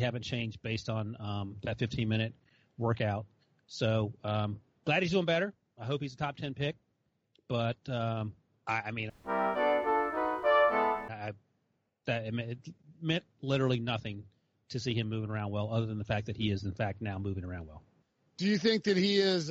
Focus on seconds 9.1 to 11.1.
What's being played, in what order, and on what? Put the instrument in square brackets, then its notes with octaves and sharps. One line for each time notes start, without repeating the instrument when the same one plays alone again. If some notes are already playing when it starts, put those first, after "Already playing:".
[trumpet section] G3 C4 E4 G4 A#4
B3 D4 F#4 A4 D5
D4 F4 A4
D#4 F#4 B4
F4 A4 D5
G#3 B3 E4 A4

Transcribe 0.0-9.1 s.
haven't changed based on um, that 15 minute workout. So um, glad he's doing better. I hope he's a top 10 pick. But um, I, I mean,